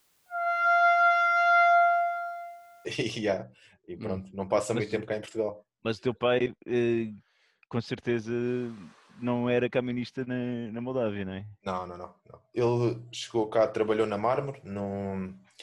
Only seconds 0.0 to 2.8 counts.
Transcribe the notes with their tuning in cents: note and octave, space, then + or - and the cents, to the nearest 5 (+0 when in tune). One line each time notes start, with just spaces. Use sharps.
F5 -15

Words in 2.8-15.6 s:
e, já, e pronto, não passa Mas- muito tempo cá em Portugal. Mas o teu pai, eh, com certeza, não era camionista na, na Moldávia, não é? Não, não, não, não. Ele chegou cá, trabalhou na mármore, num